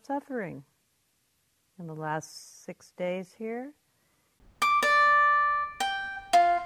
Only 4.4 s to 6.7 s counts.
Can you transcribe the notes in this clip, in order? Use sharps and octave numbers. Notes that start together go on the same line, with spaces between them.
D6
D5
G5
F4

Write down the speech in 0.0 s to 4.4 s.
suffering. In the last six days here,